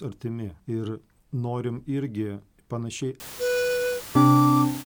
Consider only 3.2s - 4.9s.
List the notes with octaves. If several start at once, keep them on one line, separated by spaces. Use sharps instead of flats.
B4
C3 C4 D4 D6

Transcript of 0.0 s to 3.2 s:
artimi. Ir norim irgi panašiai